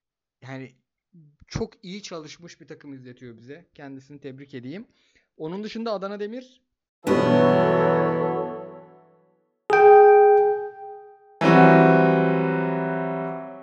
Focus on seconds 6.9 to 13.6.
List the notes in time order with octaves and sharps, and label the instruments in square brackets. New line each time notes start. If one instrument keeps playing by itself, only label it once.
[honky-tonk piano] G2 B2 [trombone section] E3 F#3 [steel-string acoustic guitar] B3 [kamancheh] A4 C#5
[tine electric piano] G#4 G5
[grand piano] E3 F#3 G3 C4 F#4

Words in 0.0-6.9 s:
yani çok iyi çalışmış bir takım izletiyor bize. Kendisini tebrik edeyim. Onun dışında Adana Demir